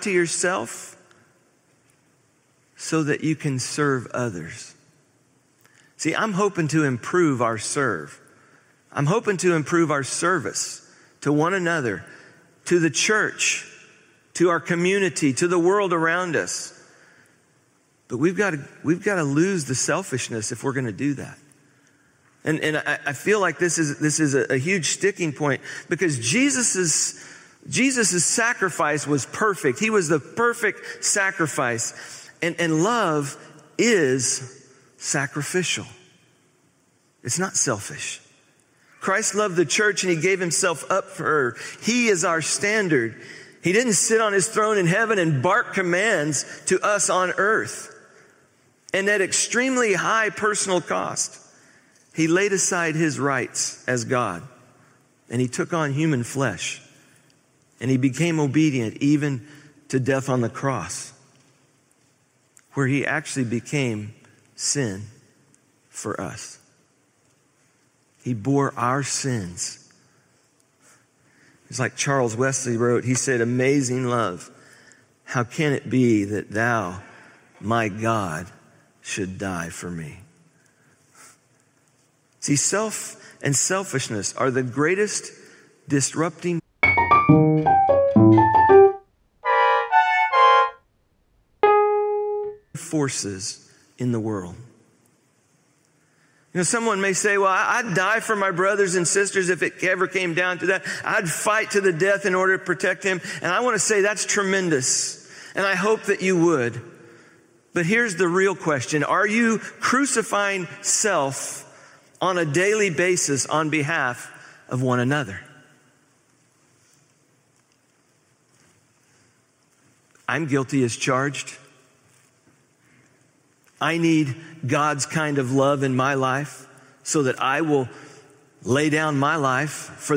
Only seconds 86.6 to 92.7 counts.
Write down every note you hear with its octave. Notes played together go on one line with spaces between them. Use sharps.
C#7
A#5
D6
D#3
G5
C#5
A2
A5
A5
G4
A#4 C5 D5 G#5 B5
F#5 A5
A#4 C5 C#5 F5 G#5 C6
G#4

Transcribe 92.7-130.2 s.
forces in the world. You know, someone may say, well, I'd die for my brothers and sisters if it ever came down to that. I'd fight to the death in order to protect him. And I want to say that's tremendous. And I hope that you would. But here's the real question. Are you crucifying self on a daily basis on behalf of one another? I'm guilty as charged. I need God's kind of love in my life so that I will lay down my life for